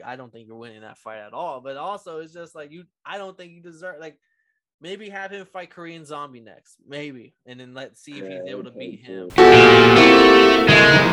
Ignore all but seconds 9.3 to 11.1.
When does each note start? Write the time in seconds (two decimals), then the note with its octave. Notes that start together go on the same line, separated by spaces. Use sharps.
9.38 B2 F3 G#3 F#4 G4 A4
9.53 A#2
9.96 A3 A#3 C4 E4
10.68 C#3 G#3 A#4 E5
10.94 F3 D#4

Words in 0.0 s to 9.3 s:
I don't think you're winning that fight at all. But also, it's just like you. I don't think you deserve. Like maybe have him fight Korean Zombie next, maybe, and then let's see if he's able to beat him.